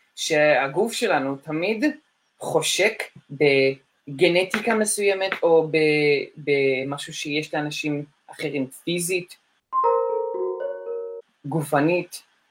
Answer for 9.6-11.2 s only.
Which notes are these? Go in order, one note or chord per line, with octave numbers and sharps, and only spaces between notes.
C6
A#4 C5 A#5
A4
F#4
C#5
A#4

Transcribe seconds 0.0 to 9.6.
שהגוף שלנו תמיד חושק בגנטיקה מסוימת או במשהו שיש לאנשים אחרים פיזית,